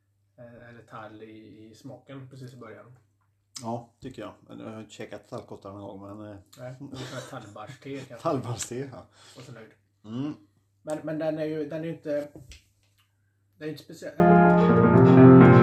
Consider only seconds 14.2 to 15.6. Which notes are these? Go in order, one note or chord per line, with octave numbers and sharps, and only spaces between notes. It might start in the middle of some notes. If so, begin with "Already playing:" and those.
Already playing: F3 G#3 F4
G#4
G#3
A#4
A#2
A#4
A#2
C3 F3
C4
C3
F3
A#2 C4